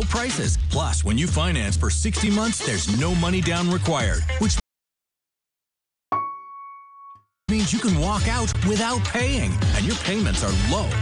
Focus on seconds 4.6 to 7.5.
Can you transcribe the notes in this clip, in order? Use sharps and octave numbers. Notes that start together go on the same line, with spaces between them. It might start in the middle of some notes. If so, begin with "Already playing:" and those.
C#6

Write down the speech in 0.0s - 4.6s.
prices. Plus, when you finance for 60 months, there's no money down required, which